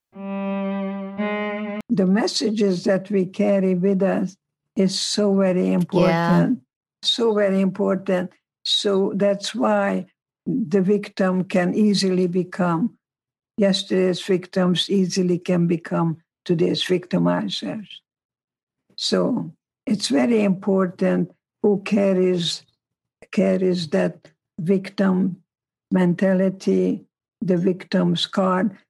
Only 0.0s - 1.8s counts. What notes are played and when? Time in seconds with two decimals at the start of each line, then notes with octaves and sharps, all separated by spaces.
0.17 G3
1.18 G#3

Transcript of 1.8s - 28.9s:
the messages that we carry with us is so very important. Yeah. So very important. So that's why the victim can easily become yesterday's victims easily can become today's victimizers. So it's very important who carries carries that victim mentality, the victim's card,